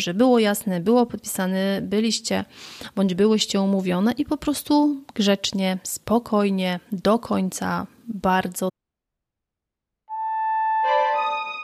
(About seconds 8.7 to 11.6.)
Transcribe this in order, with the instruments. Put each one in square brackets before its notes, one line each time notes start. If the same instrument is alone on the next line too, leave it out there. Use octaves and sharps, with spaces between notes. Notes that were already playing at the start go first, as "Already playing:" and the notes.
[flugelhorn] A5
[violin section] C5 D5 B5
D#6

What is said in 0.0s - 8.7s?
że było jasne, było podpisane, byliście bądź byłyście umówione i po prostu grzecznie, spokojnie, do końca, bardzo